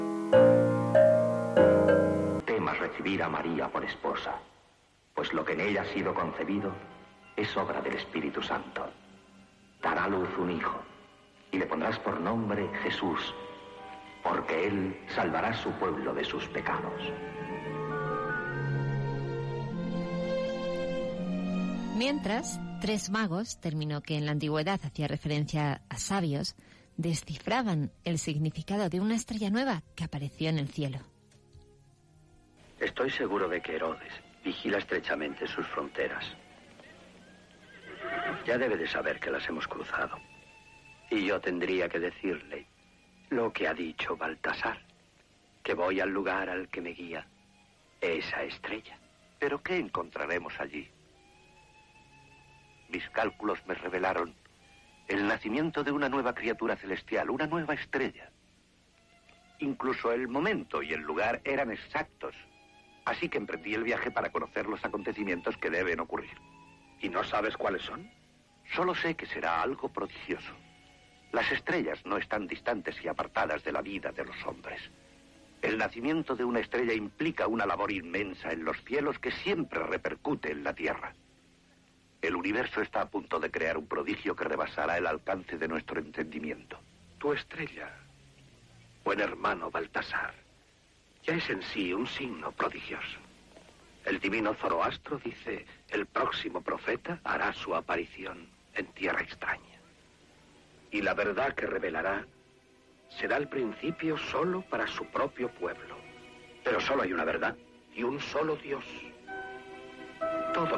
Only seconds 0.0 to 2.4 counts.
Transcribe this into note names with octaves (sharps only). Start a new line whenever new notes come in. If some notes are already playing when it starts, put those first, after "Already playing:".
Already playing: E3 G#3
A#2 F3 A#3 D4 C5 D5
C#5 D#5
F#2 D#3 G#3 C5 D5
B4 C#5